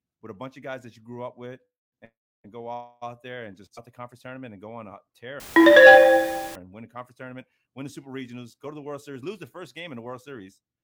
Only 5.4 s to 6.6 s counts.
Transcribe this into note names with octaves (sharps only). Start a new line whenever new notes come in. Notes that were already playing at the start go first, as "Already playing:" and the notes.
E4
D5
C5
G5